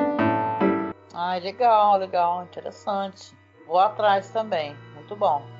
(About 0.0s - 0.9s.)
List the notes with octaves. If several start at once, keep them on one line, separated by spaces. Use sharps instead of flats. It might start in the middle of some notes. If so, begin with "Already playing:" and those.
Already playing: B3 D4
A2
G3 E4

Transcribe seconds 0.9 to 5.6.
Ah, legal, legal, interessante. Vou atrás também, muito bom.